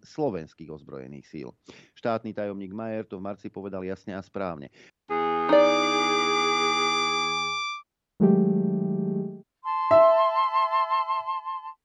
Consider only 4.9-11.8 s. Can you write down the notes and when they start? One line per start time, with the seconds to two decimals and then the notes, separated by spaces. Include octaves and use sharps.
5.09 E2 G#4
5.49 D#4 D5 D6
8.20 D#3 F#3 G#3 A3 G4
9.65 A5 C6
9.91 E5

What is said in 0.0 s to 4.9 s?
slovenských ozbrojených síl. Štátny tajomník Majer to v marci povedal jasne a správne.